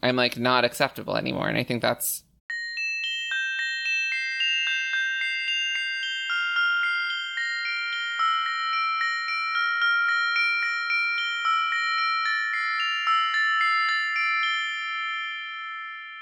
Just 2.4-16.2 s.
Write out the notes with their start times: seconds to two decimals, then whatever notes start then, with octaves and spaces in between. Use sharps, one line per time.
2.50 A#6
2.77 E7
3.04 G7
3.31 G6
3.59 A#6
3.86 E7
4.12 C7
4.40 F7
4.67 G6
4.93 G6
5.21 C7
5.48 F7
5.75 C7
6.03 G7
6.30 F6
6.56 F6
6.83 C7
7.10 G7
7.37 A#6
7.65 D7
7.93 G7
8.19 E6
8.46 A#6
8.73 D7
9.01 A#6
9.28 D7
9.55 F6
9.82 F6
10.08 A#6
10.36 D7
10.63 A#6
10.90 D7
11.18 G7
11.45 E6
11.72 A#6
11.98 D7
12.25 A6
12.53 C7
12.80 F7
13.07 E6
13.34 A6
13.61 C7
13.89 A6
14.16 D7
14.43 G7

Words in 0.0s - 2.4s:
I'm like not acceptable anymore. And I think that's